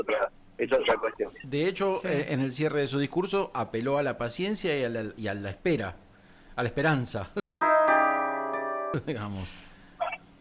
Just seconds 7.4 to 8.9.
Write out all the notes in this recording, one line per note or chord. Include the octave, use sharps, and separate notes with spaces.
D#4 E4 C5
C#3 G4 D5
D5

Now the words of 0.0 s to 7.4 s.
otra, es otra cuestión. De hecho, eh, en el cierre de su discurso apeló a la paciencia y a la, y a la espera, a la esperanza,